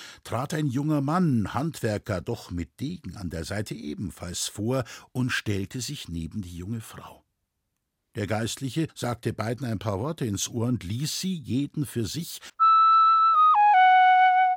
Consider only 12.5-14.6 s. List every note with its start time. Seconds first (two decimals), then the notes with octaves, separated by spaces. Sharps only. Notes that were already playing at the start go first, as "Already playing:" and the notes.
12.60 E6
13.35 D#6
13.55 G#5
13.74 F#5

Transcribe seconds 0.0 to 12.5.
trat ein junger Mann, Handwerker, doch mit Degen an der Seite ebenfalls vor und stellte sich neben die junge Frau. Der Geistliche sagte beiden ein paar Worte ins Ohr und ließ sie jeden für sich